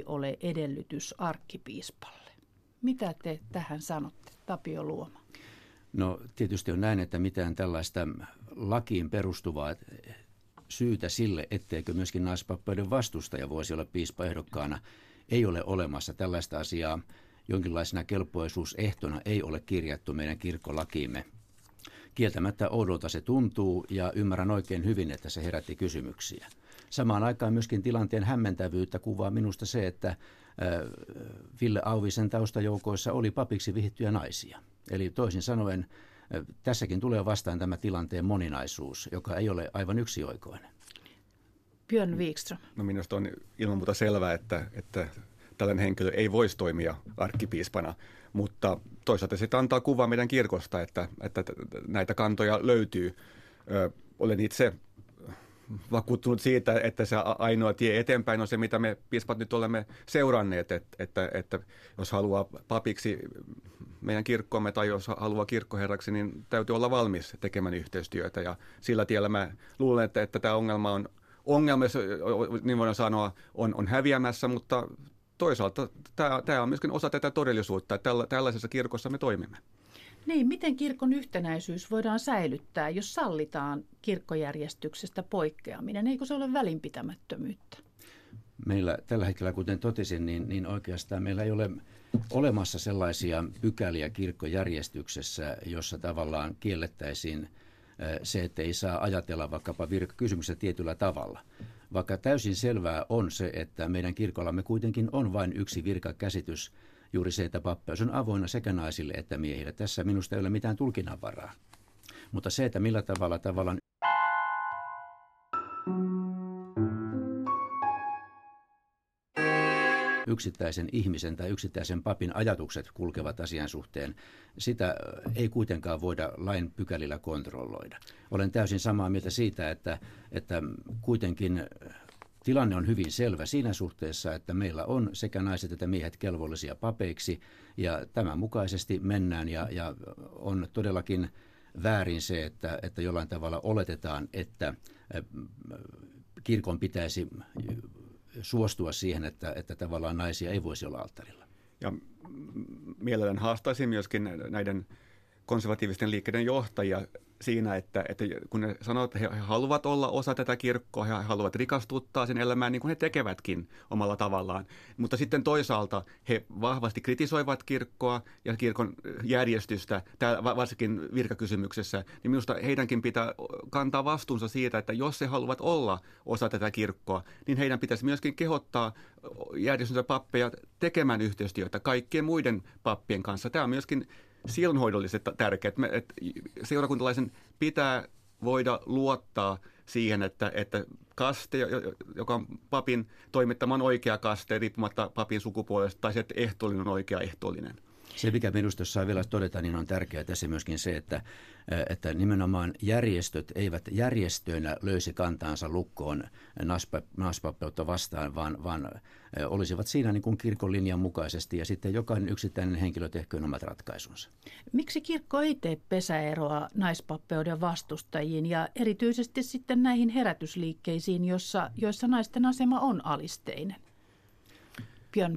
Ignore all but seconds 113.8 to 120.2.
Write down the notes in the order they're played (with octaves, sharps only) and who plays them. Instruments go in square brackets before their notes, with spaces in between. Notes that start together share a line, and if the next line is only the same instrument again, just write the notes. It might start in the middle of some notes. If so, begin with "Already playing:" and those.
[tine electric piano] F5 G#5 A5 B5 C6 F#6
[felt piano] E6
F#3
A2
C4
C#6
G#5
[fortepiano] D#3 [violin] C4 F#4 [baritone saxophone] G4 [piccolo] G#6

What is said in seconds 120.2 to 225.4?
yksittäisen ihmisen tai yksittäisen papin ajatukset kulkevat asian suhteen, sitä ei kuitenkaan voida lain pykälillä kontrolloida. Olen täysin samaa mieltä siitä, että, että kuitenkin tilanne on hyvin selvä siinä suhteessa, että meillä on sekä naiset että miehet kelvollisia papeiksi ja tämän mukaisesti mennään ja, ja on todellakin väärin se, että, että jollain tavalla oletetaan, että kirkon pitäisi suostua siihen, että, että tavallaan naisia ei voisi olla alttarilla. Ja mielellään haastaisin myöskin näiden konservatiivisten liikkeiden johtajia siinä, että, että kun ne sanoo, että he haluavat olla osa tätä kirkkoa, he haluavat rikastuttaa sen elämään niin kuin he tekevätkin omalla tavallaan. Mutta sitten toisaalta he vahvasti kritisoivat kirkkoa ja kirkon järjestystä, varsinkin virkakysymyksessä, niin minusta heidänkin pitää kantaa vastuunsa siitä, että jos he haluavat olla osa tätä kirkkoa, niin heidän pitäisi myöskin kehottaa järjestönsä pappeja tekemään yhteistyötä kaikkien muiden pappien kanssa. Tämä on myöskin sielunhoidolliset tärkeät. Me, että seurakuntalaisen pitää voida luottaa siihen, että, että kaste, joka on papin toimittaman oikea kaste, riippumatta papin sukupuolesta, tai se, että ehtoollinen on oikea ehtoollinen. Se, mikä minusta saa vielä todeta, niin on tärkeää tässä myöskin se, että, että nimenomaan järjestöt eivät järjestöinä löysi kantaansa lukkoon naispappeutta vastaan, vaan, vaan olisivat siinä niin kuin kirkon linjan mukaisesti ja sitten jokainen yksittäinen henkilö tehköön omat ratkaisunsa. Miksi kirkko ei tee pesäeroa naispappeuden vastustajiin ja erityisesti sitten näihin herätysliikkeisiin, jossa, joissa naisten asema on alisteinen? Björn